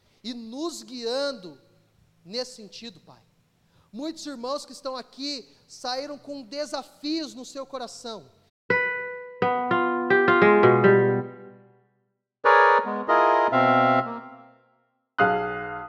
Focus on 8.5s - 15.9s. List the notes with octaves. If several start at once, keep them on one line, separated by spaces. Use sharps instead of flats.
B4
B3
F4
G4
F4
G#3
B2
G3
G#4 A#4 B4 C#5 D5
G#3 B3
E4 F4 G#4 A#4 D#5
B2 C4 E5 F5
A#3
B1 G#4 F5 D#6 F#6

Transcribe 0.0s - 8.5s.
e nos guiando nesse sentido, Pai. Muitos irmãos que estão aqui saíram com desafios no seu coração,